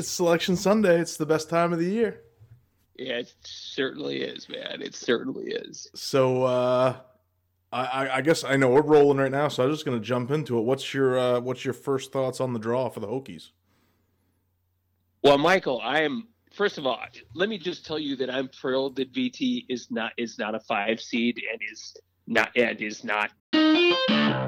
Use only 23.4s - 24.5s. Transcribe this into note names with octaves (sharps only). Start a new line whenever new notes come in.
D#4
F4
C5
A3 D4
C2